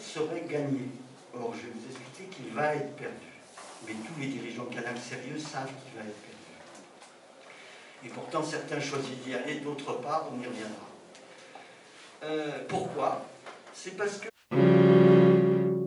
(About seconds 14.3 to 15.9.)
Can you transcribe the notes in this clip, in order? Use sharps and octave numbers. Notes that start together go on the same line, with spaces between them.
C#3 F3 G3 F#4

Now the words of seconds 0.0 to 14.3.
serait gagné. Or, je vais vous expliquer qu'il va être perdu. Mais tous les dirigeants canals sérieux savent qu'il va être perdu. Et pourtant, certains choisissent d'y aller, d'autre part, on y reviendra. Euh, pourquoi? C'est parce que